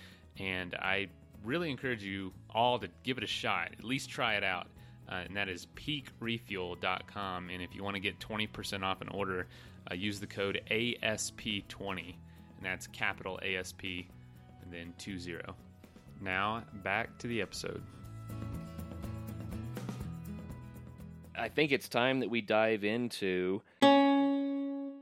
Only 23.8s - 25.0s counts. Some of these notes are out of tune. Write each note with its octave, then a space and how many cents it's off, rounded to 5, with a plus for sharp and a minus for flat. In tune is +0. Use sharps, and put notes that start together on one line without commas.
C#4 +5